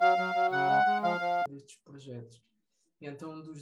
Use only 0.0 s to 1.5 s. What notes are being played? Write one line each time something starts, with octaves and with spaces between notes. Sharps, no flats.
F#3 F5
F#3
F#3
C#3 F#5
G#3
G#3
F3 F5
F3